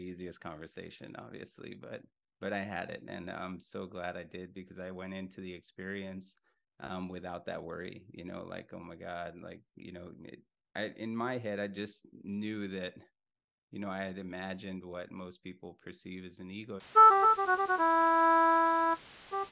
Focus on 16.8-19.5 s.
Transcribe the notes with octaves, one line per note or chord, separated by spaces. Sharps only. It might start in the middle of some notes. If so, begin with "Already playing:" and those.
A4
G4
A4
G4
F#4
G4
F#4
E4
G4